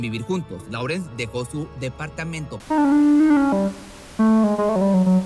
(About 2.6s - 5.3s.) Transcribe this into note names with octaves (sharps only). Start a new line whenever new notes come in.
D#4
D4
C#4
D4
D#4
D4
C#4
G3
A3
G#3
G#3
A3
F#3
G3
F#3
F#3